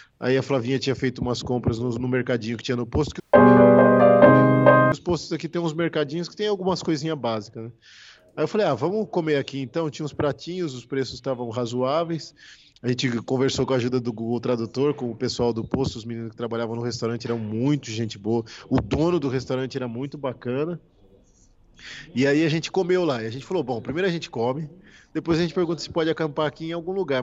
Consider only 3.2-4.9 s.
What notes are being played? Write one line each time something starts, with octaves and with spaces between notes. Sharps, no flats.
B2 G3 G#4 C5
B4 D5
C5 D#5
D5 F5
C3 D#3 G#3 C5 D#5
C5 D#5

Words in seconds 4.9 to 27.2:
os postos aqui tem uns mercadinhos que tem algumas coisinhas básicas, né? Aí eu falei, ah, vamos comer aqui então. Tinha uns pratinhos, os preços estavam razoáveis. A gente conversou com a ajuda do Google Tradutor, com o pessoal do posto, os meninos que trabalhavam no restaurante eram muito gente boa. O dono do restaurante era muito bacana. E aí a gente comeu lá. E a gente falou: bom, primeiro a gente come, depois a gente pergunta se pode acampar aqui em algum lugar.